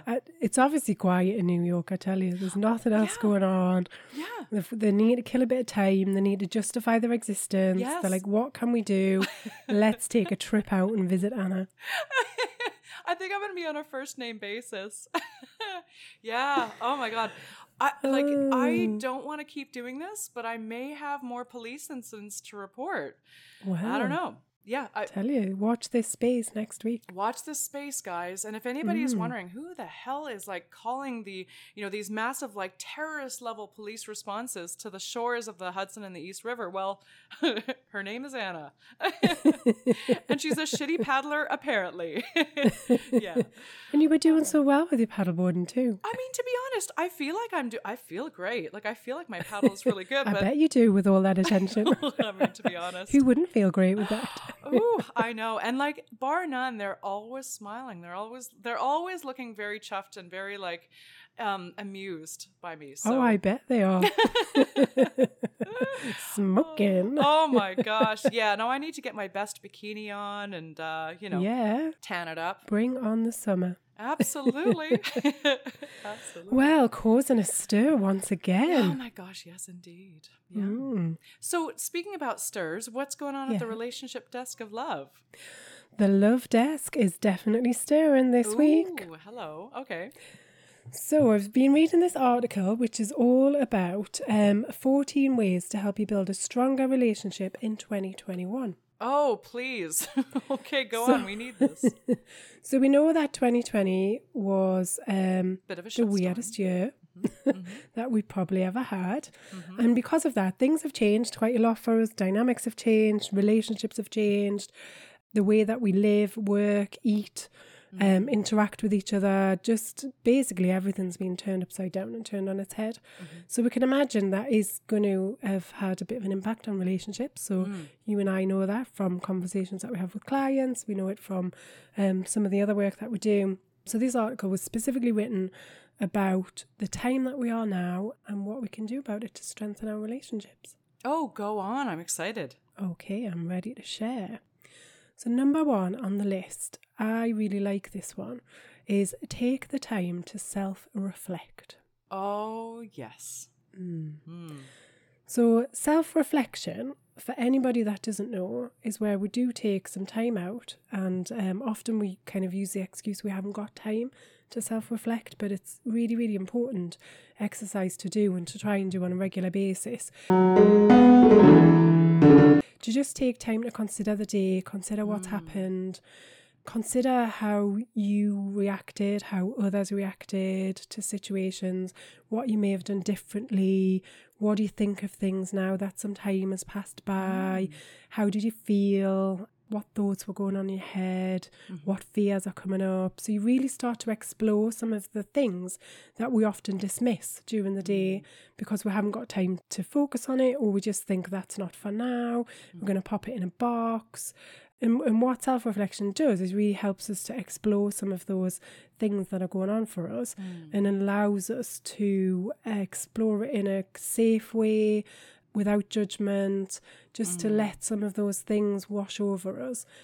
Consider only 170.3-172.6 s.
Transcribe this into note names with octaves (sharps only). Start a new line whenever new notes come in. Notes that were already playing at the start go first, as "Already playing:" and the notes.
Already playing: F#3
G#3
B3
A3
G#3
F#3
D3
E3
D3
C#3
D3